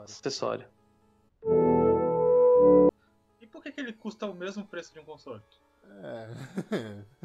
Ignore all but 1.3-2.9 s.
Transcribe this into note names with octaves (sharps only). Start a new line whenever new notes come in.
E2 B2 G3 B3 A4
B4
D2 D3 F#3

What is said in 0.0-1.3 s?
Acessório.